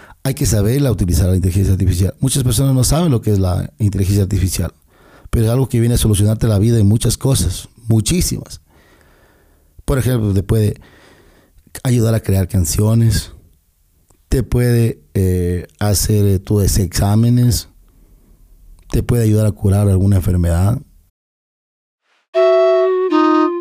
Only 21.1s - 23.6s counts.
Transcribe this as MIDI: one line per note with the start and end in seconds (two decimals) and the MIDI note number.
22.34 23.09 66
22.34 22.84 76
23.10 23.44 63
23.10 23.58 65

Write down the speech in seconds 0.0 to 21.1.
Hay que saberla utilizar la inteligencia artificial. Muchas personas no saben lo que es la inteligencia artificial, pero es algo que viene a solucionarte la vida en muchas cosas, muchísimas. Por ejemplo, te puede ayudar a crear canciones, te puede eh, hacer eh, tus exámenes, te puede ayudar a curar alguna enfermedad,